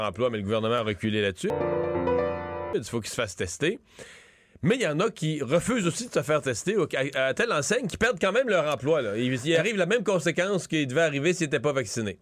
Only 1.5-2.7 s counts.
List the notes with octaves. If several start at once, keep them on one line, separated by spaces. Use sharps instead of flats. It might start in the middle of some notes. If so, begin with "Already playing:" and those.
Already playing: F2 D3 D4 A#4 B4
F3 D5
B4
D5
F2
B4
D5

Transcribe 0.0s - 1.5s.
emploi, mais le gouvernement a reculé là-dessus.